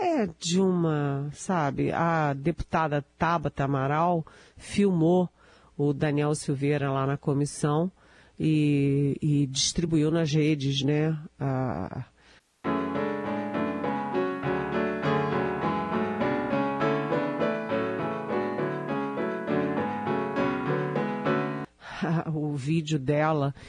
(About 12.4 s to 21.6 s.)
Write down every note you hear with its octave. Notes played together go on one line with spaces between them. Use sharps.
F#2 E3 A3 C#4 G#4
C#3 G#3 D4 A4
A2 G#3 D4
F#2 E3 A3 D4
C#3 G#3 B3
F#3 C#4 F#4 C#5
D2 C#3 F#3
F#3 A3 D4
F#2 D3 A3 C#4 G#4
D2 C#3 F#3
F#2 E3 G#3
G#2 F#3 A3
C#2 B2 G#3 D4
C#3 G#3 C#4
D3 A3 C#4 E4 A4
C#3 E3 B3 D4
E3 A3 E4 B4 D5
A2 F#3 C#4 F#4 A4
C#3 E3 A3
A2 G#3 B3 D4 F#4
D3 F#3 B3 E4
C#3 G#3 C#4 G#4
F#3 A3 E4 B4
F#2 D3 F#3 A3 D4
G#2 G#3 B3
C#3 F#3 A3
C#2 B2 F#3 C#4
D3 F#3 B3
E3 G#3 B3
D3 A3 C#4 F#4 B4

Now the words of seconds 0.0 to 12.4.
é de uma, sabe, a deputada Tabata Amaral filmou o Daniel Silveira lá na comissão e, e distribuiu nas redes, né, a,